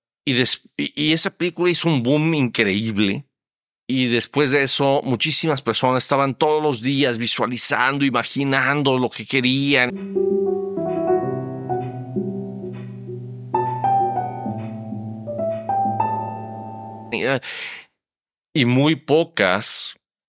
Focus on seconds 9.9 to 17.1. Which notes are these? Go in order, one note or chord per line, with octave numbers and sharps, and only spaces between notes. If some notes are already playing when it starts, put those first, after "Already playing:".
Already playing: F#3 G3
G4
G3
F#4
E3 E4
F#4
E4
F#4
C3
B2 F#5
G3
B2
B2
B2 A5
G5
B2
F#5
A2
A2
D5
A2 E5
G5
A2
A5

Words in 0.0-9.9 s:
y, esa película hizo un boom increíble. Y después de eso, muchísimas personas estaban todos los días visualizando, imaginando lo que querían.